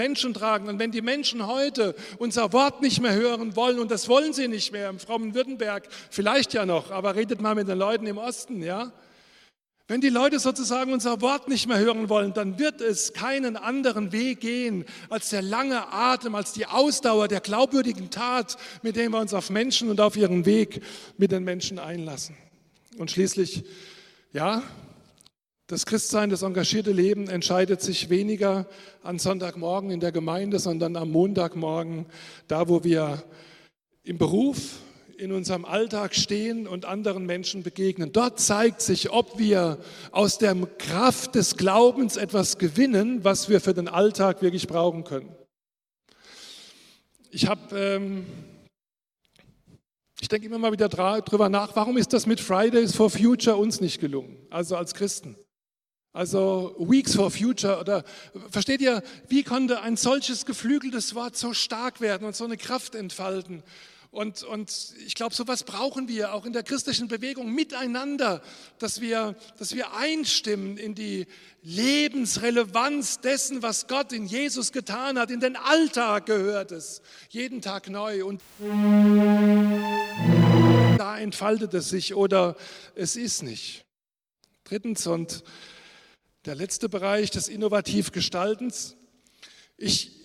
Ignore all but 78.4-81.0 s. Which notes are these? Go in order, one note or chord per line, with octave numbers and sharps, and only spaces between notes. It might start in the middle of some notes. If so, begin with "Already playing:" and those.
G#3
A5
A#2 E3 F3 B5